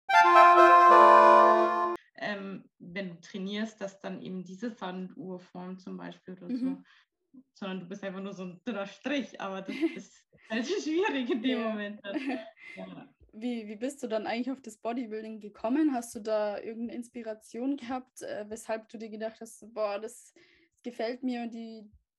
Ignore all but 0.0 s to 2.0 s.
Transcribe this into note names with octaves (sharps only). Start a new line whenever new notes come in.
G5
F5 A5
F4
E5 G5
F4 C5 E5
C5
A3 B4 D5
F4
F4